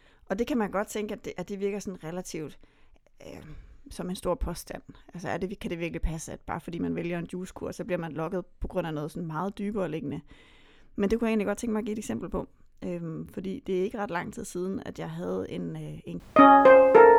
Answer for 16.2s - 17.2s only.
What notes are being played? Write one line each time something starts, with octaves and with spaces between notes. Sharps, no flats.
C#4 D#5
C5
A4 A#4